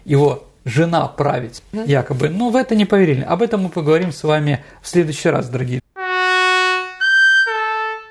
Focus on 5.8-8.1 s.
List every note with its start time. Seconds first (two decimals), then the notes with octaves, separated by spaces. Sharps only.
5.99 F#4
7.01 G6
7.48 A4